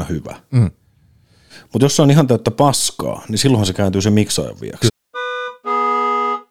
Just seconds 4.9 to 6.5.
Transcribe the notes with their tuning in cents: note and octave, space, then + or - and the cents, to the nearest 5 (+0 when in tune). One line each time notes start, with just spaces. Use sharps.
B4 +5 D#6 -45
B3 -25 G#4 +0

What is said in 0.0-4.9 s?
hyvä. Mm. Mutta jos se on ihan täyttä paskaa, niin silloinhan se kääntyy se miksaajan vieksi.